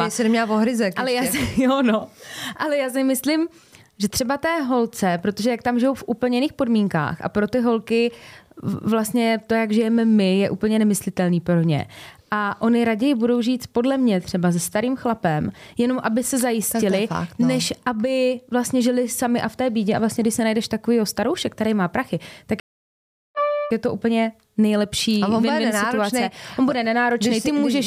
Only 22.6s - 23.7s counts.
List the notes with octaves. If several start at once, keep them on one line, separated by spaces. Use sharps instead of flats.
D5